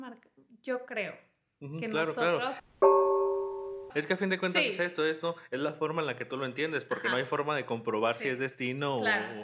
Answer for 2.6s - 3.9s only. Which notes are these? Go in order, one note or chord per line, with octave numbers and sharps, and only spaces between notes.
G4 C#5 A5 A#5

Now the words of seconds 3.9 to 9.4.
Es que a fin de cuentas Sí. es esto, es, ¿no? es la forma en la que tú lo entiendes, porque no Ajá. hay forma de comprobar si Sí. es destino Claro,